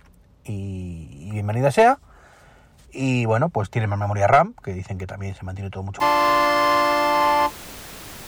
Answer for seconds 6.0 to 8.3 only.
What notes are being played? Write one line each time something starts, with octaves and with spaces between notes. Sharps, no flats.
D4 F4 A5 C6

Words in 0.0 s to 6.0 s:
y, bienvenida sea. Y bueno, pues tiene más memoria RAM, que dicen que también se mantiene todo mucho